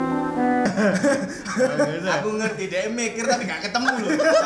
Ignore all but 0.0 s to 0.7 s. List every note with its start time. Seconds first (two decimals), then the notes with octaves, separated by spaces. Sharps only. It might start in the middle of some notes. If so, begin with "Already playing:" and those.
Already playing: E3 C4 D4 F#4
0.11 D4
0.35 B3 D4